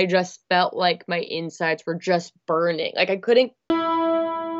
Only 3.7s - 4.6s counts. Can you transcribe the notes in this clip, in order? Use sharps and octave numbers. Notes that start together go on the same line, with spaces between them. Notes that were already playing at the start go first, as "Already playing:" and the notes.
Already playing: E4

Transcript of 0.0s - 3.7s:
I just felt like my insides were just burning. Like I couldn't